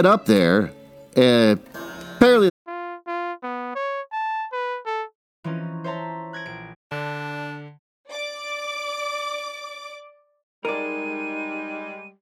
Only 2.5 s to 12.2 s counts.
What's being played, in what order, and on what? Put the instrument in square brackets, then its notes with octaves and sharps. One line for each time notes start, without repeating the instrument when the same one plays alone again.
[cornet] F4
F4
B3
C#5
A5
B4
A4
[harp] E3 F3 C4 C#4 D#4
C5 C#5 E5 A5 A#5 C6
F#6 G#6 A#6 D7
A#1 D7
[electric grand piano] D3 [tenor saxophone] D4
[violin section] D5 D6
[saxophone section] G3 G#3 [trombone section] D#4 [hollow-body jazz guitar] A#4 D5 [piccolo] D#7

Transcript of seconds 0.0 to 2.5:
up there. Uh, apparently,